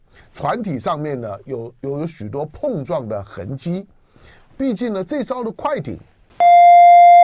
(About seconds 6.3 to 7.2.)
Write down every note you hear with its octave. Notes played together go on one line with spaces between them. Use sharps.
F5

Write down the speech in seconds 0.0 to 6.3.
船体上面呢有有有许多碰撞的痕迹。毕竟呢这艘的快艇，